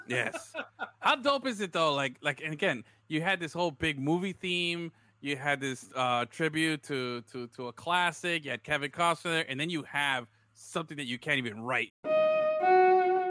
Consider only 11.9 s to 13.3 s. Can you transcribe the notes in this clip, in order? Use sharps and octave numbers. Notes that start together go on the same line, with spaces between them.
D#5
F#4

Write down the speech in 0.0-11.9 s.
Yes. How dope is it though? Like, like, and again, you had this whole big movie theme. You had this uh tribute to to to a classic. You had Kevin Costner and then you have something that you can't even write.